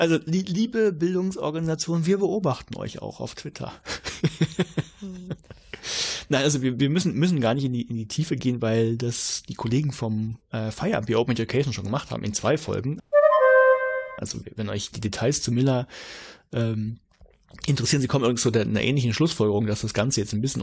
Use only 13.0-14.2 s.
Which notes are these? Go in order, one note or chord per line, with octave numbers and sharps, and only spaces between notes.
D5
D#5
C6
C5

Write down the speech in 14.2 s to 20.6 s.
Also wenn euch die Details zu Miller ähm, interessieren, sie kommen übrigens zu der, einer ähnlichen Schlussfolgerung, dass das Ganze jetzt ein bisschen